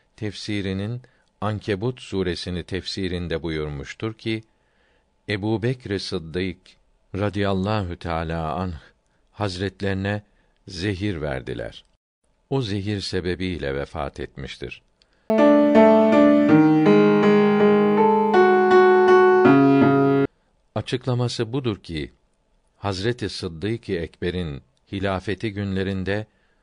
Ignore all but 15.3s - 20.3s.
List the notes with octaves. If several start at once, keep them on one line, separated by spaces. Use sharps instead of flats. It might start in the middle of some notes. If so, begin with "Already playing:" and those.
Already playing: A3
D4
A3
D4
D#3
G#3
G#3
G#3
A4
F#4
F#4
F#4
C#3
C#3